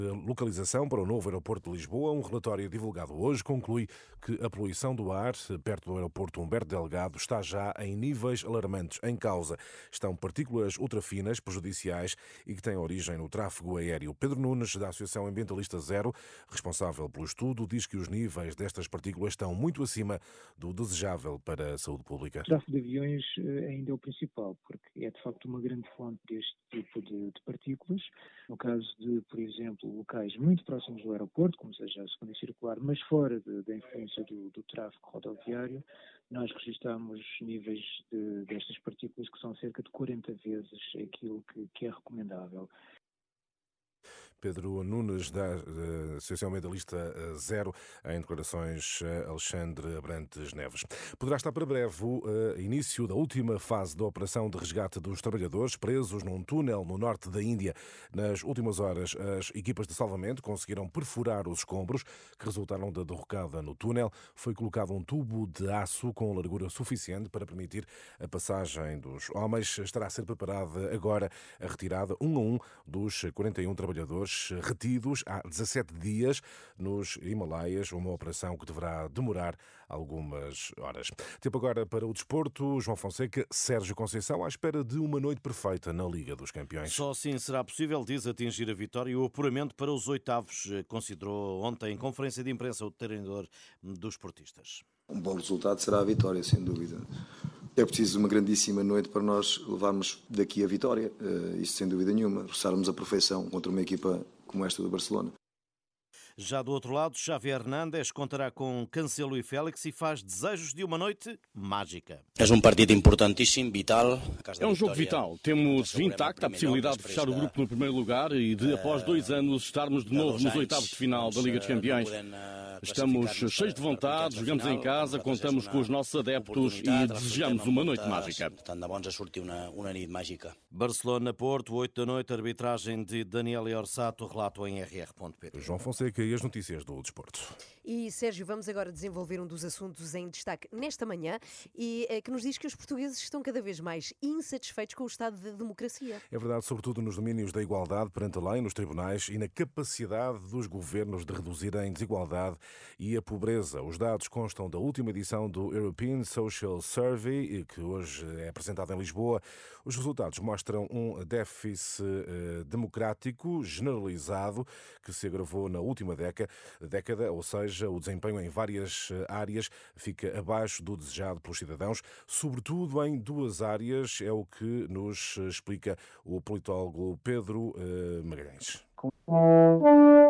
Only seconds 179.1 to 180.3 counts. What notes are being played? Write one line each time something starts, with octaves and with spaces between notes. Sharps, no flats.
E3
D4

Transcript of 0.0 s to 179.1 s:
localização localização para o novo aeroporto de Lisboa. Um relatório divulgado hoje conclui que a poluição do ar perto do aeroporto Humberto Delgado está já em níveis alarmantes. Em causa estão partículas ultrafinas prejudiciais e que têm origem no tráfego aéreo. Pedro Nunes, da Associação Ambientalista Zero, responsável pelo estudo, diz que os níveis destas partículas estão muito acima do desejável para a saúde pública. O tráfego de aviões eh, ainda é o principal, porque é de facto uma grande fonte deste tipo de, de partículas. No caso de, por exemplo, locais muito próximos do aeroporto, como seja a segunda circular, mas fora da influência do, do, tráfego rodoviário, nós registramos níveis de, destas partículas que são cerca de 40 vezes aquilo que, que é recomendável. Pedro Nunes, da Associação Medalista eh, Zero, em declarações Alexandre Abrantes Neves. Poderá estar para breve o uh, início da última fase da operação de resgate dos trabalhadores presos num túnel no norte da Índia. Nas últimas horas, as equipas de salvamento conseguiram perfurar os escombros que resultaram da derrocada no túnel. Foi colocado um tubo de aço com largura suficiente para permitir a passagem dos homens. Estará a ser preparada agora a retirada um a um dos 41 trabalhadores retidos há 17 dias nos Himalaias, uma operação que deverá demorar algumas horas. Tempo agora para o desporto. João Fonseca, Sérgio Conceição, à espera de uma noite perfeita na Liga dos Campeões. Só assim será possível, diz, atingir a vitória e o apuramento para os oitavos, eh, considerou ontem em conferência de imprensa o treinador dos esportistas. Um bom resultado será a vitória, sem dúvida. É preciso uma grandíssima noite para nós levarmos daqui a vitória, uh, isso sem dúvida nenhuma, roçarmos a perfeição contra uma equipa como esta do Barcelona. Já do outro lado, Xavi Hernández contará com Cancelo e Félix e faz desejos de uma noite mágica. É um partido importantíssimo, vital. É um jogo vital. Temos intacta a possibilidade de fechar o grupo no primeiro lugar e de, após dois anos, estarmos de novo nos oitavos de final da Liga dos Campeões. Estamos cheios de vontade, jogamos em casa, contamos com os nossos adeptos e desejamos uma noite mágica. Barcelona-Porto, 8 da noite, arbitragem de Daniel Orsato, relato em rr.pt. João Fonseca e as notícias do desporto. E Sérgio, vamos agora desenvolver um dos assuntos em destaque nesta manhã e é, que nos diz que os portugueses estão cada vez mais insatisfeitos com o estado de democracia. É verdade, sobretudo nos domínios da igualdade perante a lei, nos tribunais e na capacidade dos governos de reduzir a desigualdade e a pobreza. Os dados constam da última edição do European Social Survey, que hoje é apresentado em Lisboa. Os resultados mostram um déficit eh, democrático generalizado que se agravou na última década, década, ou seja, o desempenho em várias eh, áreas fica abaixo do desejado pelos cidadãos, sobretudo em duas áreas, é o que nos explica o politólogo Pedro eh, Magalhães com